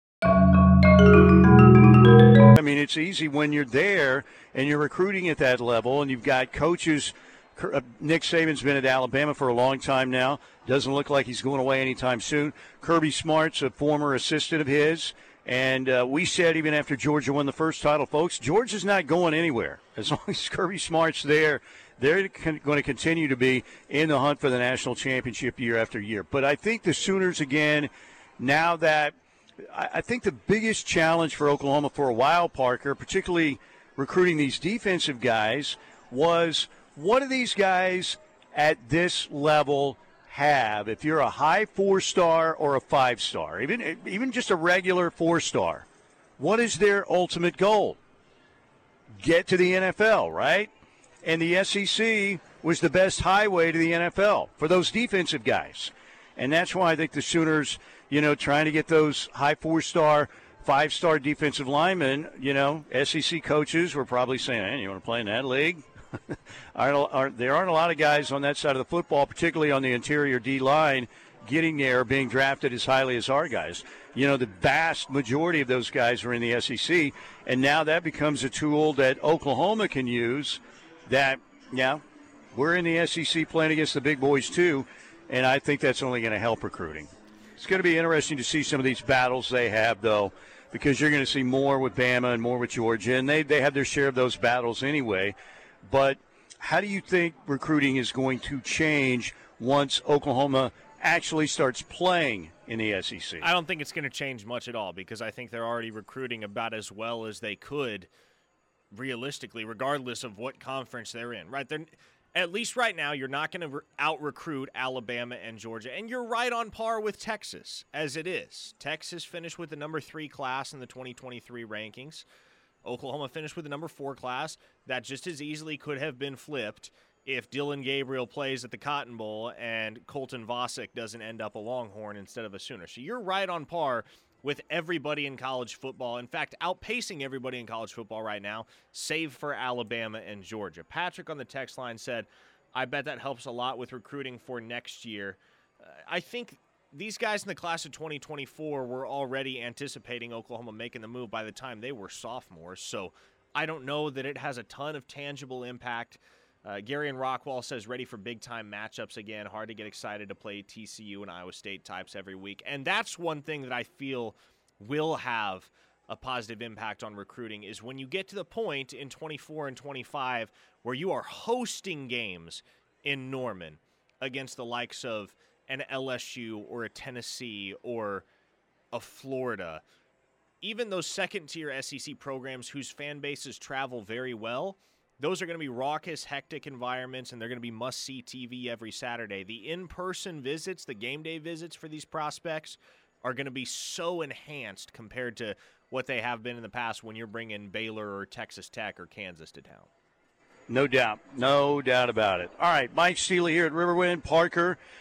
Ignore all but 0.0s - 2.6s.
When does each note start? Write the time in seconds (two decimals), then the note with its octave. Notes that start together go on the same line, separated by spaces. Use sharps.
0.22 E2 C#3 F#3 E5
0.53 E2 C#3 F#3
0.83 E2 C#3 F#3 D#5
0.99 G#4
1.06 F#4
1.14 E2 C#3 F#3 E4
1.29 E4
1.44 B2 G#3 G#4
1.59 F#4
1.75 B2 G#3 D#4
1.84 E4
1.94 F#4
2.04 B2 A#4
2.08 G#3
2.19 B4
2.35 G#3 C#5
2.40 B2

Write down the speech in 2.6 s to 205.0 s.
I mean, it's easy when you're there and you're recruiting at that level, and you've got coaches. Uh, Nick Saban's been at Alabama for a long time now. Doesn't look like he's going away anytime soon. Kirby Smart's a former assistant of his. And uh, we said even after Georgia won the first title, folks, Georgia's not going anywhere. As long as Kirby Smart's there, they're con- going to continue to be in the hunt for the national championship year after year. But I think the Sooners, again, now that– I think the biggest challenge for Oklahoma for a while, Parker, particularly recruiting these defensive guys, was what do these guys at this level have? If you're a high four star or a five star, even even just a regular four star, what is their ultimate goal? Get to the NFL, right? And the SEC was the best highway to the NFL for those defensive guys. And that's why I think the Sooners, you know, trying to get those high four star, five star defensive linemen, you know, SEC coaches were probably saying, hey, you want to play in that league? aren't, aren't, there aren't a lot of guys on that side of the football, particularly on the interior D line, getting there, being drafted as highly as our guys. You know, the vast majority of those guys are in the SEC, and now that becomes a tool that Oklahoma can use. That, yeah, we're in the SEC playing against the big boys too and I think that's only going to help recruiting. It's going to be interesting to see some of these battles they have, though, because you're going to see more with Bama and more with Georgia, and they, they have their share of those battles anyway. But how do you think recruiting is going to change once Oklahoma actually starts playing in the SEC? I don't think it's going to change much at all because I think they're already recruiting about as well as they could realistically, regardless of what conference they're in. Right? They're at least right now, you're not going to out recruit Alabama and Georgia. And you're right on par with Texas, as it is. Texas finished with the number three class in the 2023 rankings. Oklahoma finished with the number four class. That just as easily could have been flipped if Dillon Gabriel plays at the Cotton Bowl and Colton Vasek doesn't end up a Longhorn instead of a Sooner. So you're right on par with everybody in college football. In fact, outpacing everybody in college football right now, save for Alabama and Georgia. Patrick on the text line said, I bet that helps a lot with recruiting for next year. Uh, I think these guys in the class of 2024 were already anticipating Oklahoma making the move by the time they were sophomores. So I don't know that it has a ton of tangible impact. Uh, Gary and Rockwall says ready for big time matchups again. Hard to get excited to play TCU and Iowa State types every week. And that's one thing that I feel will have a positive impact on recruiting is when you get to the point in 24 and 25 where you are hosting games in Norman against the likes of an LSU or a Tennessee or a Florida. Even those second tier SEC programs whose fan bases travel very well those are going to be raucous, hectic environments, and they're going to be must see TV every Saturday. The in person visits, the game day visits for these prospects are going to be so enhanced compared to what they have been in the past when you're bringing Baylor or Texas Tech or Kansas to town. No doubt. No doubt about it. All right, Mike Steely here at Riverwind. Parker